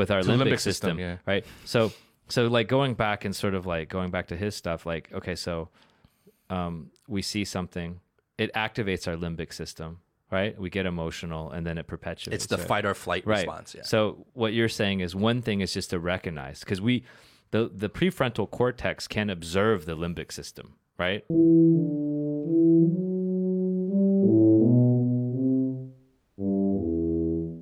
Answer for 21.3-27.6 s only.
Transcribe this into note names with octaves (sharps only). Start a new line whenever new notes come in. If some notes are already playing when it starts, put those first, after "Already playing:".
Already playing: E3
D3
E3
F#3
G3
A2
B2
B2
C3
G2
E2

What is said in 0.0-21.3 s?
with our limbic, limbic system, system, yeah. right? So so like going back and sort of like going back to his stuff, like okay, so um, we see something, it activates our limbic system, right? We get emotional, and then it perpetuates. It's the right? fight or flight right. response. Yeah. So what you're saying is one thing is just to recognize because we the the prefrontal cortex can observe the limbic system, right?